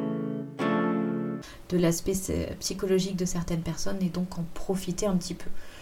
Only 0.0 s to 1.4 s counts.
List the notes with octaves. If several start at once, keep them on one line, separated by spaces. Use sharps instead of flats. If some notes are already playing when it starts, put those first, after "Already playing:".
Already playing: C#3 E3 A3
C#3 F3 A3 D4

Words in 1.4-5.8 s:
de l'aspect psychologique de certaines personnes et donc en profiter un petit peu.